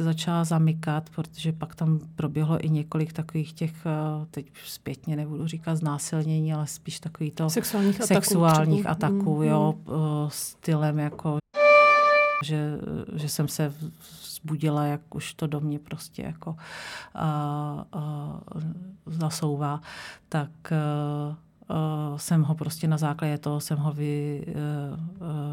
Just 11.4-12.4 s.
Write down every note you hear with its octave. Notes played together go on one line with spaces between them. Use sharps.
D5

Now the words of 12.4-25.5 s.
že, že jsem se vzbudila, jak už to do mě prostě jako uh, uh, zasouvá, tak uh, uh, jsem ho prostě na základě toho jsem ho vy, uh,